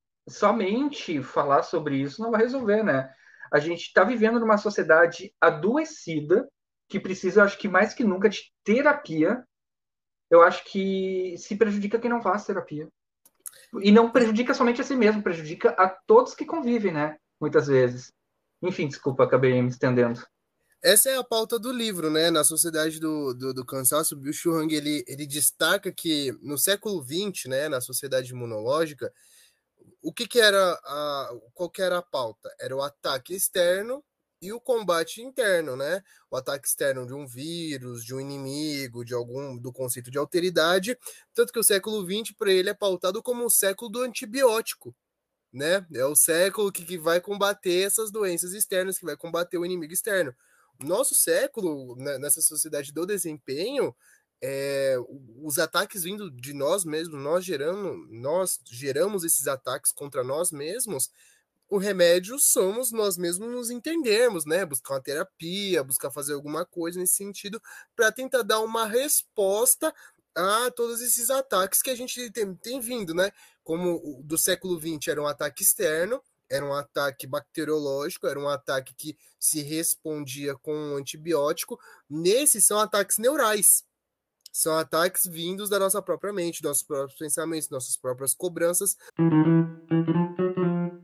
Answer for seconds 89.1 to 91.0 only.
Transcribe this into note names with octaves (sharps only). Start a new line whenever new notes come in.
E3
D#3
E3
E3
E3
F3
F#3
F#3
F3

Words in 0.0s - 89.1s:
somente falar sobre isso não vai resolver, né? A gente está vivendo numa sociedade adoecida que precisa, acho que mais que nunca, de terapia eu acho que se prejudica quem não faz terapia. E não prejudica somente a si mesmo, prejudica a todos que convivem, né? Muitas vezes. Enfim, desculpa, acabei me estendendo. Essa é a pauta do livro, né? Na Sociedade do, do, do Cansaço, o Shuhang, ele, ele destaca que no século XX, né, na sociedade imunológica, o que, que era a, qual que era a pauta? Era o ataque externo e o combate interno, né? O ataque externo de um vírus, de um inimigo, de algum do conceito de alteridade, tanto que o século XX para ele é pautado como o século do antibiótico, né? É o século que, que vai combater essas doenças externas, que vai combater o inimigo externo. Nosso século, né, nessa sociedade do desempenho, é, os ataques vindo de nós mesmos, nós gerando, nós geramos esses ataques contra nós mesmos, o remédio somos nós mesmos nos entendermos, né? Buscar uma terapia, buscar fazer alguma coisa nesse sentido para tentar dar uma resposta a todos esses ataques que a gente tem, tem vindo, né? Como do século XX era um ataque externo, era um ataque bacteriológico, era um ataque que se respondia com um antibiótico. Nesses são ataques neurais são ataques vindos da nossa própria mente, nossos próprios pensamentos, nossas próprias cobranças,